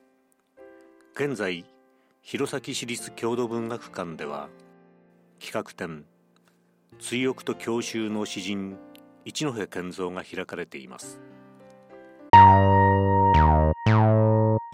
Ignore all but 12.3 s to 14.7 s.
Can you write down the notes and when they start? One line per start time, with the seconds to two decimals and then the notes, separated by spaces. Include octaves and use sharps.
12.33 G2 A#5
13.34 D#2
13.86 A2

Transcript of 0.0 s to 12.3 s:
現在弘前市立郷土文学館では企画展追憶と郷愁の詩人一戸健三が開かれています。